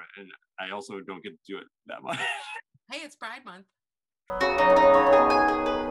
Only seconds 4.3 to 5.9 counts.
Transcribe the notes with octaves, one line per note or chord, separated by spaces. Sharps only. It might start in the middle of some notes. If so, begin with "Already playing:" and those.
Already playing: F#3 B3
C#3 F#4
F#3 D#4
D#3
D#4
C#3
C#3 C#5
D#3
G#4
B2
G#5
G#4
B4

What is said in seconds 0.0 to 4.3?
it, and I also don't get to do it that much." hey, it's Pride Month.